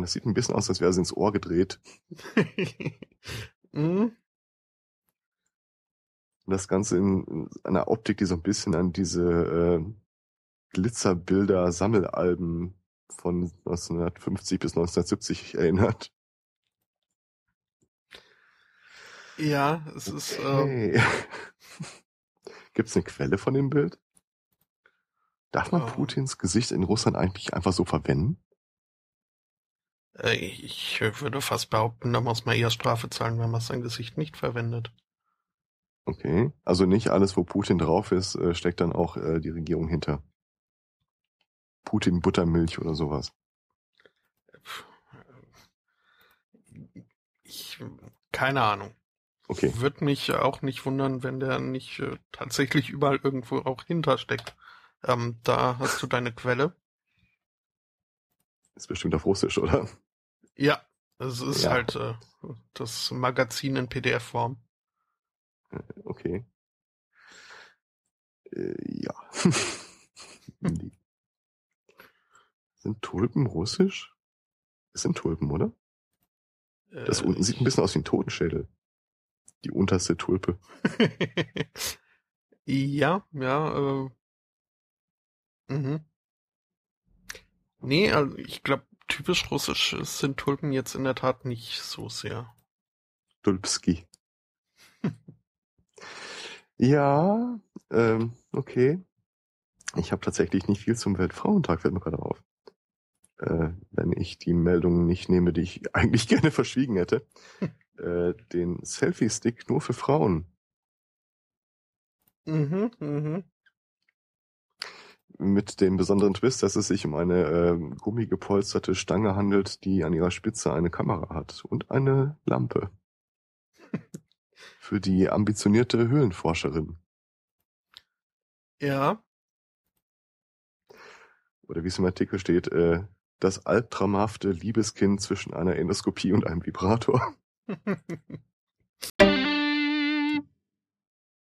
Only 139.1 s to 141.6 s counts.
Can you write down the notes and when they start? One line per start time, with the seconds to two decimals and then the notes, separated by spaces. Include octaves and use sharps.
139.20 G3 D#4
139.29 D4
139.36 C4
139.45 D4